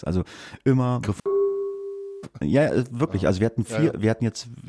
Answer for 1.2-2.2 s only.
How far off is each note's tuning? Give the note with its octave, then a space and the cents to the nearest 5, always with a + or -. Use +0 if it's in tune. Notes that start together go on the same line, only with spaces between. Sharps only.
G4 +20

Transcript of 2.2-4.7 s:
ja, wirklich. Also wir hatten vier, wir hatten jetzt,